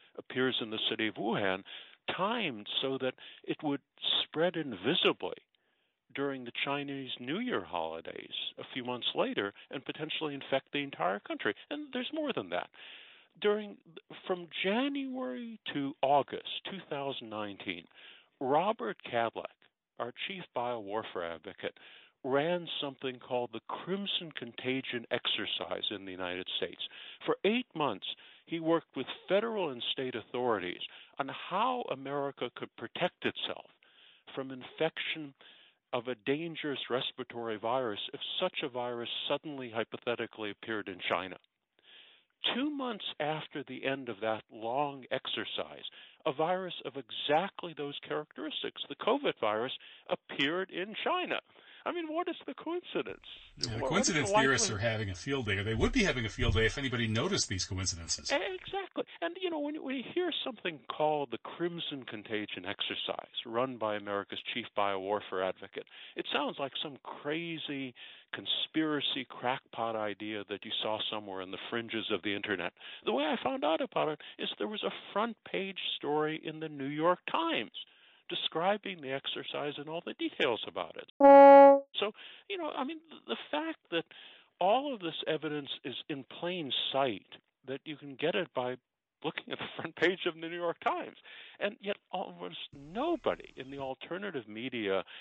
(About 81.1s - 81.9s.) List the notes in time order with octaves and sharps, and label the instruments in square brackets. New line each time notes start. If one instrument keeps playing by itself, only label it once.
[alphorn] C#4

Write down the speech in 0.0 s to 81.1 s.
appears in the city of Wuhan, timed so that it would spread invisibly during the Chinese New Year holidays a few months later and potentially infect the entire country. And there's more than that. During from January to August 2019, Robert Kadlec, our chief biowarfare advocate, ran something called the Crimson Contagion Exercise in the United States. For eight months, he worked with federal and state authorities on how America could protect itself from infection of a dangerous respiratory virus if such a virus suddenly hypothetically appeared in China. Two months after the end of that long exercise, a virus of exactly those characteristics, the COVID virus, appeared in China. I mean, what is the coincidence? Yeah, the coincidence theorists are having a field day, or they would be having a field day if anybody noticed these coincidences. Exactly. And, you know, when, when you hear something called the Crimson Contagion Exercise, run by America's chief biowarfare advocate, it sounds like some crazy conspiracy crackpot idea that you saw somewhere in the fringes of the internet. The way I found out about it is there was a front page story in the New York Times describing the exercise and all the details about it.